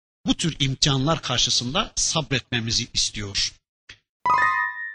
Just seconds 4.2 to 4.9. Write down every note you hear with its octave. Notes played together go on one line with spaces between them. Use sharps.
B5 C6 D#6 A6 A#6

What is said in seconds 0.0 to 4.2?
bu tür imtihanlar karşısında sabretmemizi istiyor.